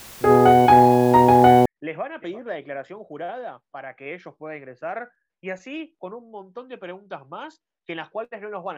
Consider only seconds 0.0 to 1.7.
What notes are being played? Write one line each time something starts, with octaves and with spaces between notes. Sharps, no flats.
B2 G#4
F#5
B2 G#5
A#5
G#5
F#5